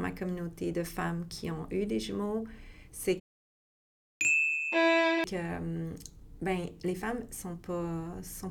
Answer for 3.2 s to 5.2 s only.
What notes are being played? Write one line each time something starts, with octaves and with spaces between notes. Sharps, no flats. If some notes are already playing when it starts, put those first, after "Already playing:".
D#7 E7
E4